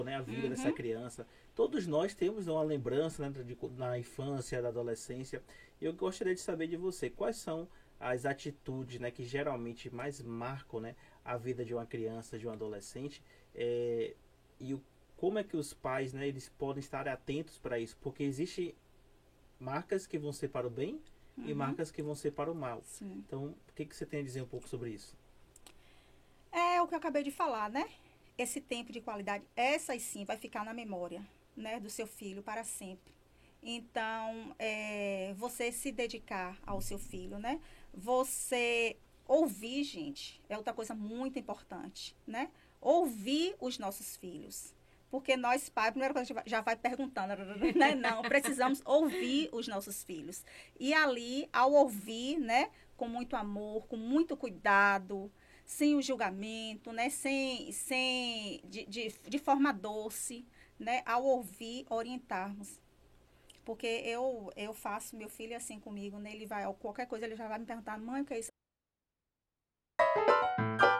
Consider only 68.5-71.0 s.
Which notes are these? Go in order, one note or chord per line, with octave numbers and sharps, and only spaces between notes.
C#5 D#5 E5 B5 A#6
G#4 A4
B4 D5 A5 C6 E6 F6
F#5
A2
B4 G5 A5 D6 F6 G6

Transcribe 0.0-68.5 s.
né, a vida uhum. dessa criança. Todos nós temos uma lembrança né, de, na infância, da adolescência. E eu gostaria de saber de você, quais são as atitudes né, que geralmente mais marcam né, a vida de uma criança, de um adolescente, é, e o como é que os pais, né, eles podem estar atentos para isso? Porque existem marcas que vão ser para o bem uhum. e marcas que vão ser para o mal. Sim. Então, o que, que você tem a dizer um pouco sobre isso? É o que eu acabei de falar, né? Esse tempo de qualidade, essas sim vai ficar na memória, né, do seu filho para sempre. Então, é, você se dedicar ao seu filho, né? Você ouvir, gente, é outra coisa muito importante, né? Ouvir os nossos filhos. Porque nós, pais, primeira coisa, a gente já vai perguntando, né? Não, precisamos ouvir os nossos filhos. E ali, ao ouvir, né, com muito amor, com muito cuidado, sem o julgamento, né, sem, sem de, de, de forma doce, né, ao ouvir, orientarmos. Porque eu, eu faço, meu filho é assim comigo, né? Ele vai, qualquer coisa, ele já vai me perguntar, mãe, o que é isso?